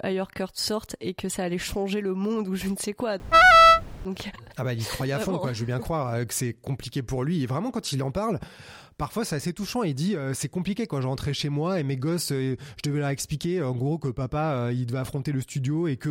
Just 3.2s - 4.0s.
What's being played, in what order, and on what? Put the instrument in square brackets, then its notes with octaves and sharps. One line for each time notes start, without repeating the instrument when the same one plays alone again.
[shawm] E5
F#5
E5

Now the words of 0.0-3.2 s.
Ayer Cut sorte et que ça allait changer le monde ou je ne sais quoi.